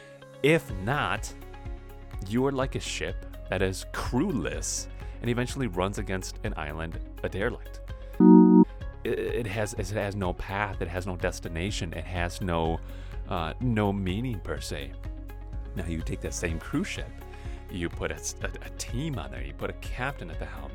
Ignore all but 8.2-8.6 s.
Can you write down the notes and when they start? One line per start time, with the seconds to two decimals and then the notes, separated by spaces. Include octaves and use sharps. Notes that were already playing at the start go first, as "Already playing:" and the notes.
Already playing: F#3 A#3 D#4 F#4 A#5